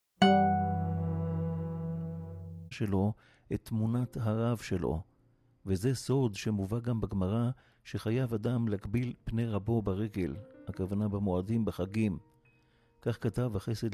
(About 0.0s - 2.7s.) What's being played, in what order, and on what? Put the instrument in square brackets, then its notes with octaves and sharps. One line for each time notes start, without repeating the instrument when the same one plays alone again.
[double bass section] F#2 E3 [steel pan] G3 [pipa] F#5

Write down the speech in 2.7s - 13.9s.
שלו את תמונת הרב שלו. וזה סוד שמובא גם בגמרא, שחייב אדם להקביל פני רבו ברגל, הכוונה במועדים, בחגים. כך כתב החסד